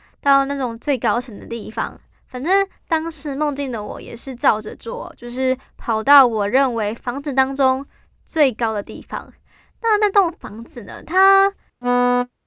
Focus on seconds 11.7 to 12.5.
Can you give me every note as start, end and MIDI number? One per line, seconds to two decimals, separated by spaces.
11.84 12.21 59